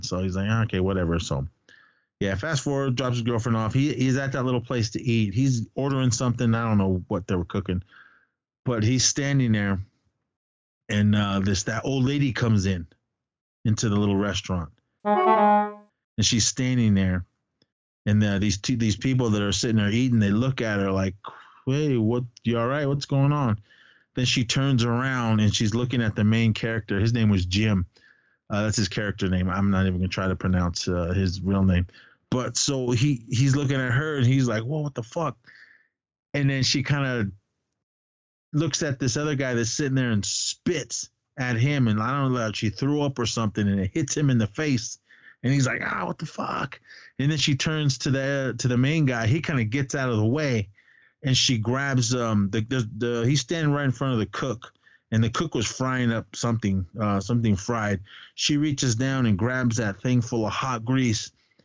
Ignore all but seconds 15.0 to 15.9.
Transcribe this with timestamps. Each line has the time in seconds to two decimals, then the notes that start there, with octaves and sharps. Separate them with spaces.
15.06 G#3
15.16 F#4
15.26 A3
15.37 G#3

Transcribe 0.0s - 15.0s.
So he's like okay whatever. So yeah fast forward drops his girlfriend off. He, he's at that little place to eat. He's ordering something. I don't know what they were cooking but he's standing there and uh, this that old lady comes in into the little restaurant